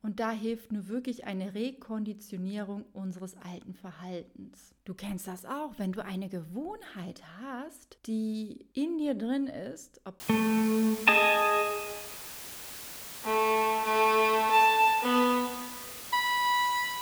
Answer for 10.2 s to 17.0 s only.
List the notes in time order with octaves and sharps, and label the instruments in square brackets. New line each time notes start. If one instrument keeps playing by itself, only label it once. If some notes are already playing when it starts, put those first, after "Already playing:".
[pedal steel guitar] A3
G#4 D#5 G#5 A5
[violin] A3
A3
A5
B3
[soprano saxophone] B5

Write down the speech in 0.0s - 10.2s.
Und da hilft nur wirklich eine Rekonditionierung unseres alten Verhaltens. Du kennst das auch, wenn du eine Gewohnheit hast, die in dir drin ist, ob